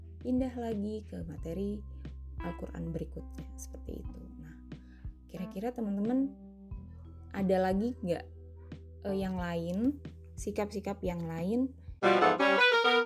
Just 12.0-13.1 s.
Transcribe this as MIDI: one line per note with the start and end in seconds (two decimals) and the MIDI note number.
12.03 12.18 47
12.03 12.18 53
12.03 12.18 55
12.21 12.33 40
12.21 12.33 44
12.21 12.33 52
12.21 12.33 53
12.21 12.33 69
12.21 12.33 78
12.39 12.55 55
12.39 12.55 61
12.58 12.68 71
12.71 12.82 70
12.85 12.99 59
12.85 12.99 70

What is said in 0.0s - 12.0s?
pindah lagi ke materi Al-Quran berikutnya seperti itu nah kira-kira teman-teman ada lagi nggak uh, yang lain sikap-sikap yang lain